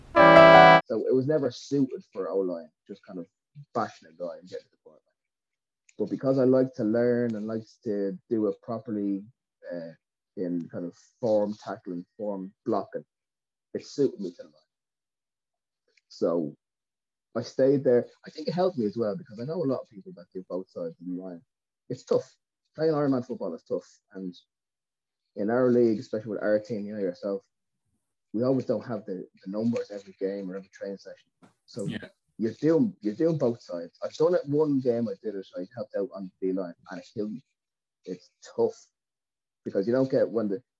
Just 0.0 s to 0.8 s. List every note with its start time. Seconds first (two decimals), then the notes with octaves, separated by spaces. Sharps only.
0.16 E3 G3 C#4 E4 D5
0.36 E5
0.54 F#5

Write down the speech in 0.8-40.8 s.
So it was never suited for O line, just kind of bashing a guy and getting to the point. But because I like to learn and likes to do it properly uh, in kind of form tackling, form blocking, it suited me to the line. So I stayed there. I think it helped me as well because I know a lot of people that do both sides of the line. It's tough playing Ironman football is tough. And in our league, especially with our team, you know yourself, we always don't have the, the numbers every game or every training session. So yeah. you're doing you're doing both sides. I've done it one game I did it, so I helped out on the D line and it killed me. It's tough because you don't get when the